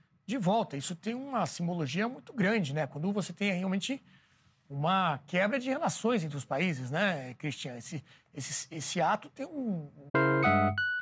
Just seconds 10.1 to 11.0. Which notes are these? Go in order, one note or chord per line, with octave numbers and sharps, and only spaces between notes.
C#3 E4 A#4 C5 F6 C7
G2 G#3 E5 F#5 D#6 C#7
F#6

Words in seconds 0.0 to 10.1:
de volta. Isso tem uma simbologia muito grande, né? Quando você tem realmente uma quebra de relações entre os países, né, Cristian? Esse, esse, esse ato tem um,